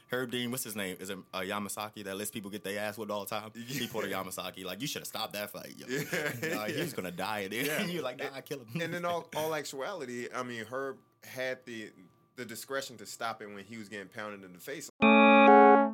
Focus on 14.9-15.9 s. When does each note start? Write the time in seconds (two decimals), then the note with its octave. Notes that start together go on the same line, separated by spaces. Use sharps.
15.02 A3 C#4 D6 D#6
15.48 G#4 F#5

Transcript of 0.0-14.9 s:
Herb Dean, what's his name? Is it uh, Yamasaki that lets people get their ass whooped all the time? He pulled a Yamasaki. Like you should have stopped that fight. Yo. Yeah, Nah, he was gonna die. And Yeah. you're like, nah, I kill him. and in all, all actuality, I mean, Herb had the the discretion to stop it when he was getting pounded in the face.